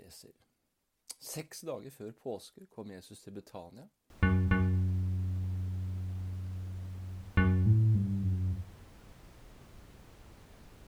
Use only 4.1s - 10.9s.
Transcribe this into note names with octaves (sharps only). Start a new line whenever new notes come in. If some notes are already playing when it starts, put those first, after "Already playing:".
F#2
F#2
F#2
A2
G2
F#2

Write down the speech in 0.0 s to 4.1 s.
leser Seks dager før påske kom Jesus til Betania,